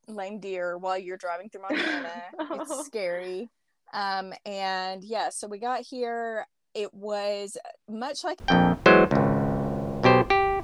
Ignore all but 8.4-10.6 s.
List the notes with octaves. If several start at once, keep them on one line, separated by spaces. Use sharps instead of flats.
A#1 F2 G5
E3 F#3 G#3 B3 C5
G#1 C#2
B1 B2 G4 C5
G4